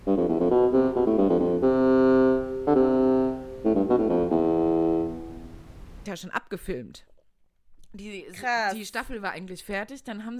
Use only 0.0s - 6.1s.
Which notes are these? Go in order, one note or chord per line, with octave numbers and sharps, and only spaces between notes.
G2
F2
E2
F2
B2
C3
B2
A2
G2
F2
F2
C3
D3
C3
A2
G2
B2
A2
F2
E2